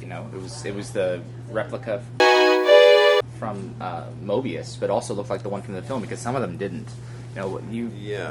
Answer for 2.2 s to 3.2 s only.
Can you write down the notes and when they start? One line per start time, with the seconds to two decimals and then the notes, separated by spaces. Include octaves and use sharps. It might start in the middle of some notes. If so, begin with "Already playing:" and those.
Already playing: D#4 F#4 B4 D#5 G#5
2.66 G#4 B4 D5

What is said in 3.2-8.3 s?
from uh, Moebius, but also looked like the one from the film because some of them didn't. You know, what you Yeah.